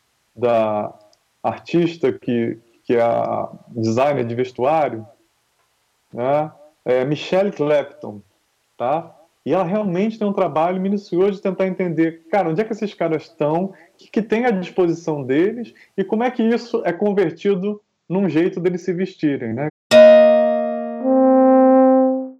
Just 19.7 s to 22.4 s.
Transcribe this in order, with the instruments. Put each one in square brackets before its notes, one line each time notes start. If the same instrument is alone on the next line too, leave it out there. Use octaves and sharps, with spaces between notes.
[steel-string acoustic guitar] A#3 D#5
[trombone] C4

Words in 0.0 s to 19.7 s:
da artista que, que é a designer de vestuário, né? é Michelle Clapton, tá? E ela realmente tem um trabalho minucioso de tentar entender, cara, onde é que esses caras estão, o que, que tem à disposição deles e como é que isso é convertido num jeito deles se vestirem, né?